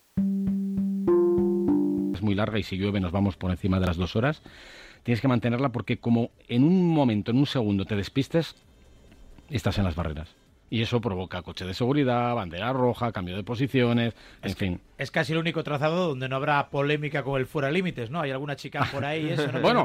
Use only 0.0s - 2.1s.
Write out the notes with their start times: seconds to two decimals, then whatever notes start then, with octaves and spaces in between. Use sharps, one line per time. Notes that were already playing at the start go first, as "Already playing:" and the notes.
0.17 G3
0.47 G3
0.78 G3
1.08 F4
1.38 G3
1.68 D4
1.98 G3